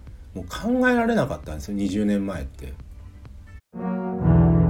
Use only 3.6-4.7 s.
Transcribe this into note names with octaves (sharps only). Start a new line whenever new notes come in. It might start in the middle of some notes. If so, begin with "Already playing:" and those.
F#3 A#3
B1 E2 D3 E3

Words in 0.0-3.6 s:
もう考えられなかったんですよ。20年前って。